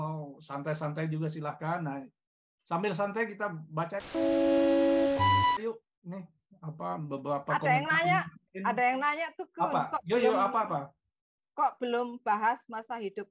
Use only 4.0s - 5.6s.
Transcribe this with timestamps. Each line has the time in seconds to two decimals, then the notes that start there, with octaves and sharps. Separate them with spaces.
4.14 C#4 E4
5.19 G2 B5